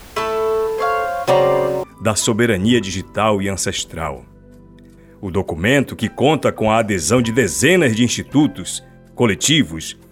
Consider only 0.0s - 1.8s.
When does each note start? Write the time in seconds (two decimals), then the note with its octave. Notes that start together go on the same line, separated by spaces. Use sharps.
0.16 A3 E4 A4
0.78 C5 C#5 F5
1.27 C#3 F#3 G3 C4 C5 D5 A#5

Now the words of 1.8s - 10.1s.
da soberania digital e ancestral. O documento, que conta com a adesão de dezenas de institutos, coletivos,